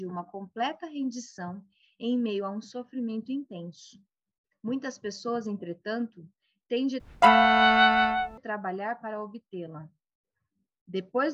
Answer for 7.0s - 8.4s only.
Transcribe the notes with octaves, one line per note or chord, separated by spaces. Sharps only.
A3 F5 F#5 B5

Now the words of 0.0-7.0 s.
uma completa rendição em meio a um sofrimento intenso. Muitas pessoas, entretanto, têm de